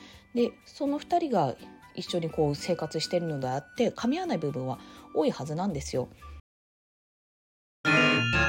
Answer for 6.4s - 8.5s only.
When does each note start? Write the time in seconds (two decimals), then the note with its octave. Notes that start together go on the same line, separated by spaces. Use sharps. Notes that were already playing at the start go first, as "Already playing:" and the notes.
7.85 G#2 D3 D#3 F6 A6 D#7
7.97 B3 F7
8.17 A#2
8.33 D2 A2 F3 G#6 E7